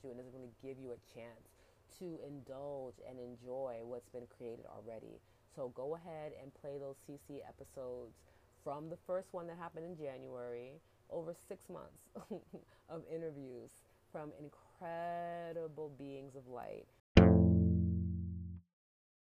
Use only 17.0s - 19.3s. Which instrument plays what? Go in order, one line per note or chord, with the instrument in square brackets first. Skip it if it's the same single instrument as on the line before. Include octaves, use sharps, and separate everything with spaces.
[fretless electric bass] F2 A2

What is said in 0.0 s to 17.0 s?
you and doesn't really give you a chance to indulge and enjoy what's been created already. So go ahead and play those CC episodes from the first one that happened in January, over six months of interviews from incredible beings of light